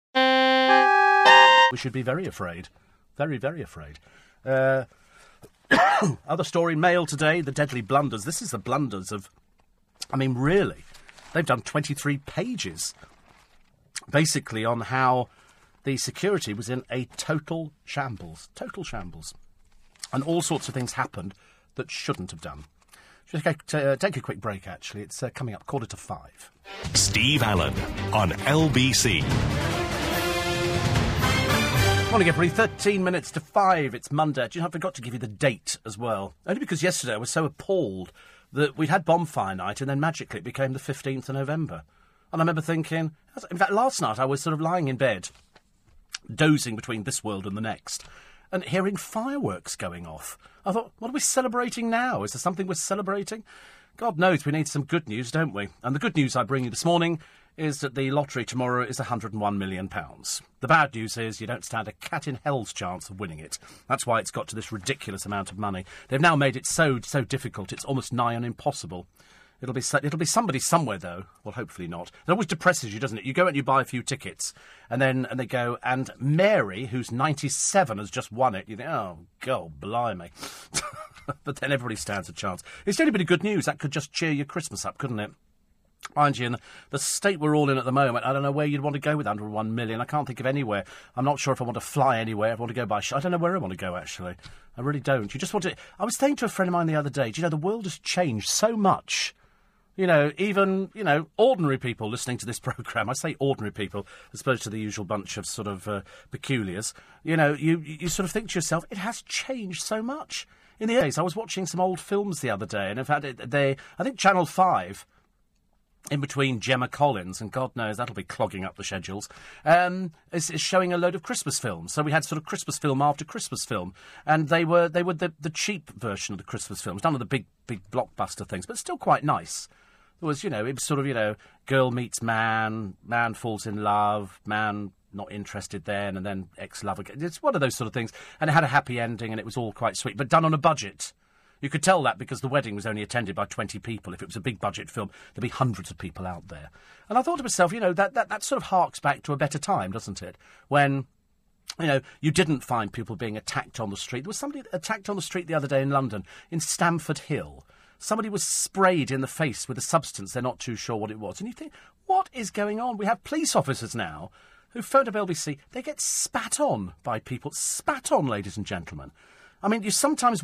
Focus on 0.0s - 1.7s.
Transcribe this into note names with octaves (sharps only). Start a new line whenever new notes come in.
C4
G4 G#5
C5 A#5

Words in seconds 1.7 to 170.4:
we should be very afraid. Very, very afraid. Uh, other story, Mail today, the deadly blunders. This is the blunders of I mean, really, they've done 23 pages basically on how the security was in a total shambles. Total shambles. And all sorts of things happened that shouldn't have done. Just take, uh, take a quick break, actually. It's uh, coming up quarter to five. Steve Allen on LBC. Morning, everybody. 13 minutes to 5. It's Monday. Do you know, I forgot to give you the date as well. Only because yesterday I was so appalled that we'd had bonfire night and then magically it became the 15th of November. And I remember thinking, in fact, last night I was sort of lying in bed, dozing between this world and the next, and hearing fireworks going off. I thought, what are we celebrating now? Is there something we're celebrating? God knows we need some good news, don't we? And the good news I bring you this morning is that the lottery tomorrow is £101 million. The bad news is you don't stand a cat in hell's chance of winning it. That's why it's got to this ridiculous amount of money. They've now made it so, so difficult, it's almost nigh on impossible. It'll be it'll be somebody somewhere though. Well, hopefully not. It always depresses you, doesn't it? You go and you buy a few tickets, and then and they go and Mary, who's ninety seven, has just won it. You think, oh god, blimey! but then everybody stands a chance. It's only been good news. That could just cheer your Christmas up, couldn't it? Mind you, in the state we're all in at the moment, I don't know where you'd want to go with under one million. I can't think of anywhere. I'm not sure if I want to fly anywhere. I want to go by. Sh- I don't know where I want to go actually. I really don't. You just want to. I was saying to a friend of mine the other day. Do you know the world has changed so much? You know, even you know, ordinary people listening to this program. I say ordinary people as opposed to the usual bunch of sort of uh, peculiars. You know, you you sort of think to yourself, it has changed so much. In the days, I was watching some old films the other day, and in fact, they I think Channel Five in between Gemma Collins, and God knows that'll be clogging up the schedules, um, is, is, showing a load of Christmas films. So we had sort of Christmas film after Christmas film, and they were they were the, the cheap version of the Christmas films, none of the big big blockbuster things, but still quite nice. There was, you know, it was sort of, you know, girl meets man, man falls in love, man not interested then, and then ex lover. It's one of those sort of things, and it had a happy ending, and it was all quite sweet, but done on a budget. You could tell that because the wedding was only attended by 20 people. If it was a big budget film, there'd be hundreds of people out there. And I thought to myself, you know, that, that, that sort of harks back to a better time, doesn't it? When you know, you didn't find people being attacked on the street. There was somebody attacked on the street the other day in London, in Stamford Hill. Somebody was sprayed in the face with a substance they're not too sure what it was. And you think, what is going on? We have police officers now who phoned up LBC. They get spat on by people. Spat on, ladies and gentlemen. I mean, you sometimes